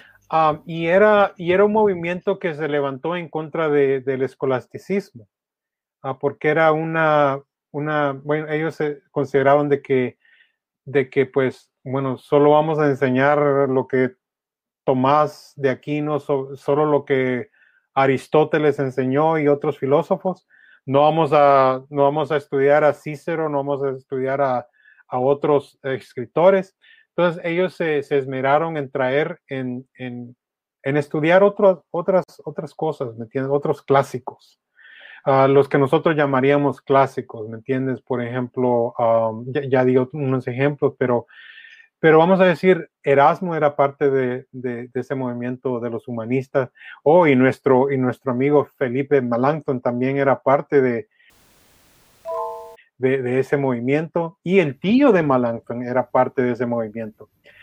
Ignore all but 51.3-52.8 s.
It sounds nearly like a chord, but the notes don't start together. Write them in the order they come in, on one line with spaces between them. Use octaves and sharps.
E5 B5 A#4 C6 A5